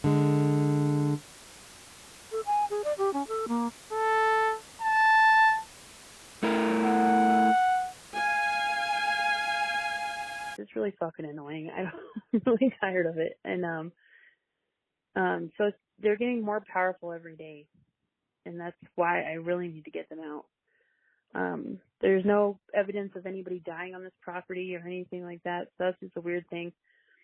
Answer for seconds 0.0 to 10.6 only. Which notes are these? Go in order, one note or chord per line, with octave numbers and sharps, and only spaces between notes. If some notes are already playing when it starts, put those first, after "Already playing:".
D3 G#3
A4
G#5
G#4
D5
G4
C#4
A4
A#3
A4
A5
A3 E4 A#4
F#5
F5 G#5